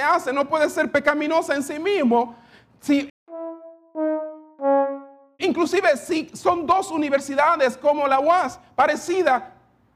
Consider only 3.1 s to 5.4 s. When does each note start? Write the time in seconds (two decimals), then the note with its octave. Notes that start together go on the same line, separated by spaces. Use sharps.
3.30 E4
3.96 D#4
4.62 C#4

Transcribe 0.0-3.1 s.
hace no puede ser pecaminosa en sí mismo, si,